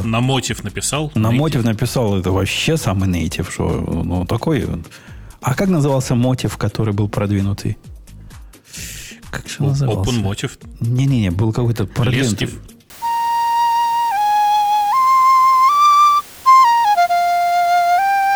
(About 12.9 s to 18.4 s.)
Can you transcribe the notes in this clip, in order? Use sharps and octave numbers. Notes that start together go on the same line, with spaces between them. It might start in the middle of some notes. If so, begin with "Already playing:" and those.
A#5
G5
G#5
C6
D6
C6
A#5
G#5
F5
F5
G5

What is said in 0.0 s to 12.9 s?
На мотив написал? На мотив написал, это вообще самый native, что, ну, такой. А как назывался мотив, который был продвинутый? Как же назывался? Open мотив. Не-не-не, был какой-то продвинутый.